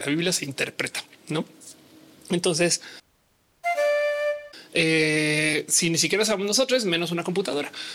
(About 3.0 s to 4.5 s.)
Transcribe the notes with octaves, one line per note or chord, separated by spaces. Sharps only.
F5
D5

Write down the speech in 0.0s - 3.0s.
la Biblia se interpreta, no? Entonces,